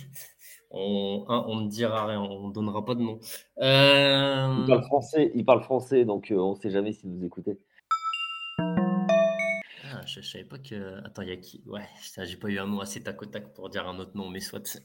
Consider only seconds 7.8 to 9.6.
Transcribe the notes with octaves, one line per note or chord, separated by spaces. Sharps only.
E6
F7
F3
G3
E5
C#7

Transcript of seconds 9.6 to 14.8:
Ah, je, ne savais pas que. Attends, il y a qui? Ouais, j'ai pas eu un mot assez tac au tac pour dire un autre nom, mais soit.